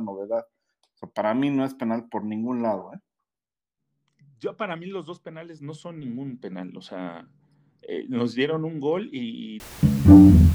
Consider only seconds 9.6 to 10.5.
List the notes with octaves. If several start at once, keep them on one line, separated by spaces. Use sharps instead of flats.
C#2
F1 F#2 D3 D4
D1 G1 E2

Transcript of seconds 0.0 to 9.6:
novedad para mí no es penal por ningún lado. ¿eh? Yo, para mí, los dos penales no son ningún penal. O sea, eh, nos dieron un gol y